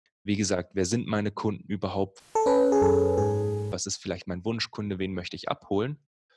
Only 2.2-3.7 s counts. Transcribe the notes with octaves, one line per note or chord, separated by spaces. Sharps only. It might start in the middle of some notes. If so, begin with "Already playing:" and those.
A4
C#4 B4
G#4
F#2 A4
G#2 G#4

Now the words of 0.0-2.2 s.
wie gesagt, wer sind meine Kunden überhaupt?